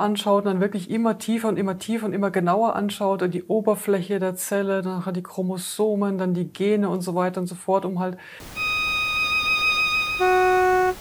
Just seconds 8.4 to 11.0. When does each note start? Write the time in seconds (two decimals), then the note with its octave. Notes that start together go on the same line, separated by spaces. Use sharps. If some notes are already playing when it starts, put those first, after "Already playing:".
8.57 D#6
10.20 F#4